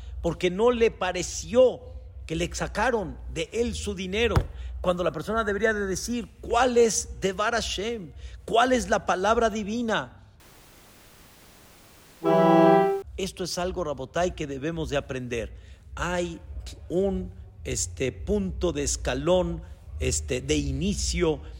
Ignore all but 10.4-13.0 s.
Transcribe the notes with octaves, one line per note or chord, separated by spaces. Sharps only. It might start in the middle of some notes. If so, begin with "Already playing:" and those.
E3 F#3 E4 G4